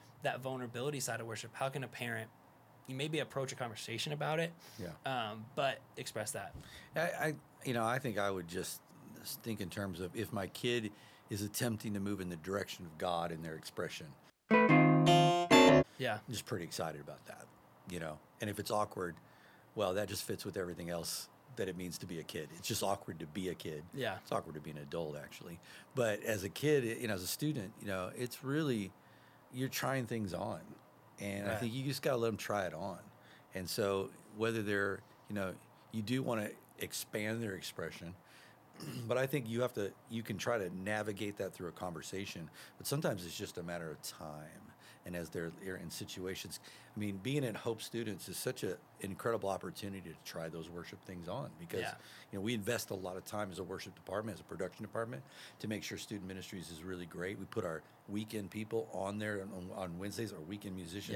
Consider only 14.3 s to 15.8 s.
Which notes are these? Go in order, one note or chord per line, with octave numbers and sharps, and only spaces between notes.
A3 B4
D#3 C4 F4
F3
F#2 C4 D4 C#5 A5
D2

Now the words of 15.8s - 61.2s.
yeah I'm just pretty excited about that, you know. And if it's awkward, well, that just fits with everything else that it means to be a kid. It's just awkward to be a kid. Yeah. It's awkward to be an adult, actually. But as a kid, you know, as a student, you know, it's really, you're trying things on. And I think you just got to let them try it on. And so whether they're, you know, you do want to expand their expression, but I think you have to you can try to navigate that through a conversation, but sometimes it's just a matter of time. And as they're, they're in situations, I mean, being at Hope Students is such an incredible opportunity to try those worship things on because Yeah. you know we invest a lot of time as a worship department, as a production department, to make sure student ministries is really great. We put our weekend people on there on, on Wednesdays, our weekend musicians.